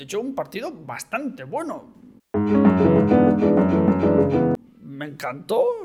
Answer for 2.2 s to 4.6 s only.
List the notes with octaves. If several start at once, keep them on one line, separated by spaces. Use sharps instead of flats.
G#2
G#3 C#4
F#2
C#3 E3
G#2
E3 B3 D4
G#2
E3 G#3 D4
F#2
E3 A3
F#2
E3 G#3 D4
C#3
E3 B3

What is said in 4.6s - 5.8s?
Me encantó